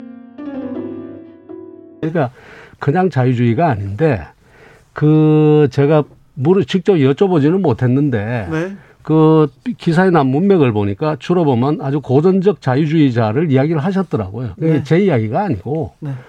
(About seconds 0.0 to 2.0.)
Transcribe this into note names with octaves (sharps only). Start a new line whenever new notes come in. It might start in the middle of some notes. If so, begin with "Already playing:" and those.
Already playing: A#3 C4
D4
C#4
C4
B3 C#4
E4 F#4
E4 F#4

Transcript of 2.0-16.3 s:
그러니까 그냥 자유주의가 아닌데 그 제가 물을 직접 여쭤보지는 못했는데 네. 그 기사에 난 문맥을 보니까 주로 보면 아주 고전적 자유주의자를 이야기를 하셨더라고요. 그게 네. 제 이야기가 아니고 네.